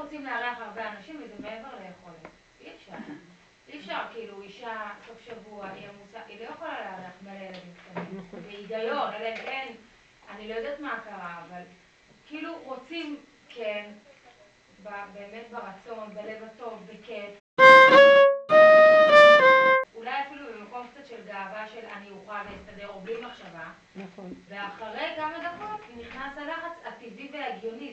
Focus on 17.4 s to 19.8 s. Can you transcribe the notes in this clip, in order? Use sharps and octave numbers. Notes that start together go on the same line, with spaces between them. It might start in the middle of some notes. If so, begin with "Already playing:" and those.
C5
C#5
D#5
D5
C5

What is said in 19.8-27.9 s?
אולי אפילו במקום קצת של גאווה של אני אוכל להסתדר או בלי מחשבה. נכון. ואחרי כמה דקות נכנס הלחץ הטבעי וההגיוני.